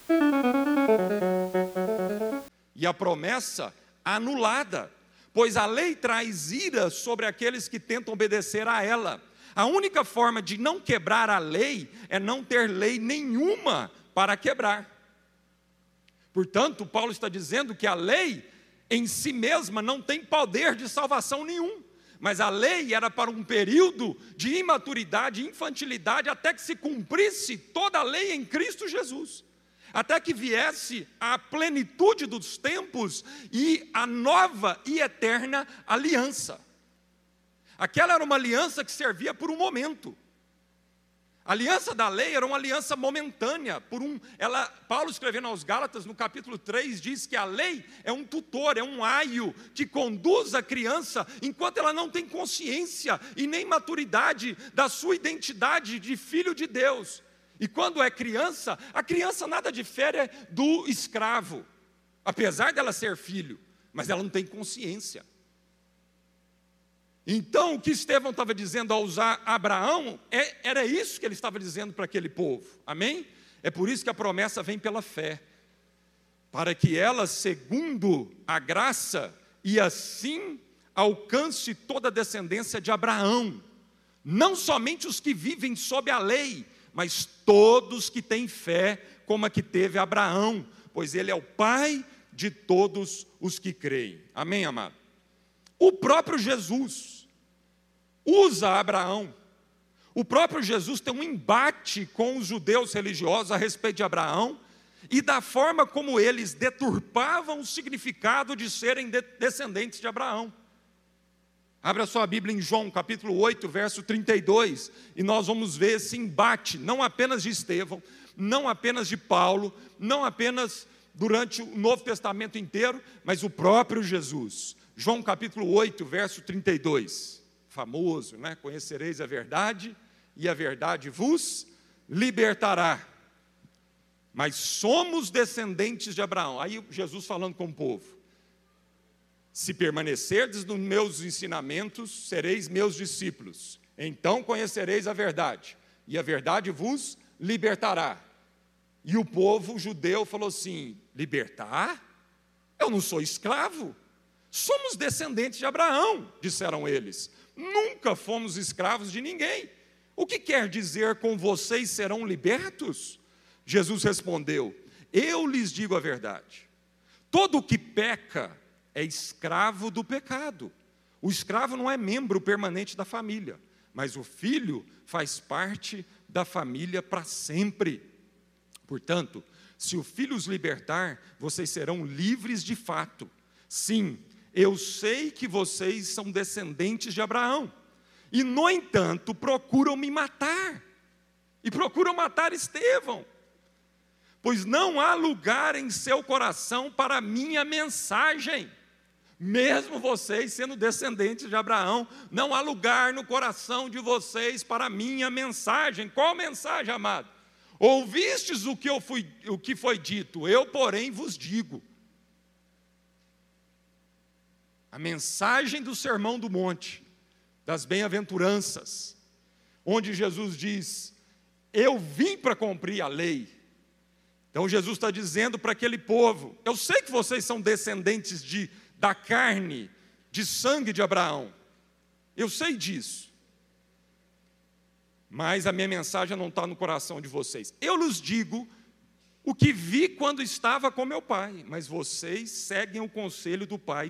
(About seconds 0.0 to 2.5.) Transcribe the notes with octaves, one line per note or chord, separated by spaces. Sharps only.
E4
D4
C#4
B3
C#4
D4
C#4
A3
F#3
G#3
F#3
F#3
F#3
A3
F#3
G#3
A3
C#4